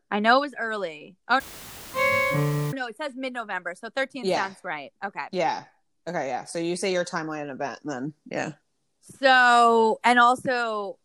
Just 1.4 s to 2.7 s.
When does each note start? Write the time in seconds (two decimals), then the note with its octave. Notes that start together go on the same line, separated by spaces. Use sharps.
1.95 C5 C#5
2.32 D3